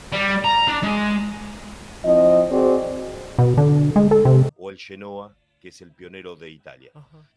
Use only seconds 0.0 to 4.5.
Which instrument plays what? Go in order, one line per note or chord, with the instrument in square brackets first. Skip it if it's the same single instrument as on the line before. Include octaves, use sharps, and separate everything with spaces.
[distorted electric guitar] G3
A#5
D4
G#3
[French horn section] F3 C4 E4 D#5
C4 F#4 G#4 C5 D5
[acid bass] B2
D3
G#3
A4
C3